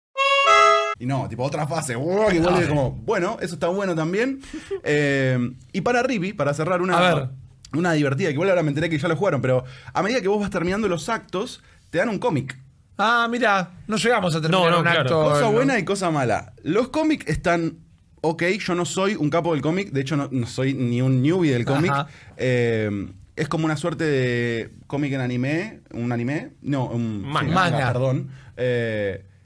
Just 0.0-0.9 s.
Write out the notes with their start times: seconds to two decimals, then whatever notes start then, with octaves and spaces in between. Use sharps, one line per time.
0.18 C#5
0.47 G#4 E5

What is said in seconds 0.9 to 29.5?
Y no, tipo otra fase, uh, que vuelve como, bueno, eso está bueno también. Eh, y para Ribi, para cerrar una, A ver. una divertida, que igual ahora me enteré que ya lo jugaron, pero a medida que vos vas terminando los actos, te dan un cómic. Ah, mira, no llegamos a terminar No, no, un claro. acto. Cosa buena y cosa mala. Los cómics están ok, yo no soy un capo del cómic, de hecho no, no soy ni un newbie del cómic. Eh, es como una suerte de cómic en anime, un anime, no, un Manga. sí, Manga. perdón. Eh,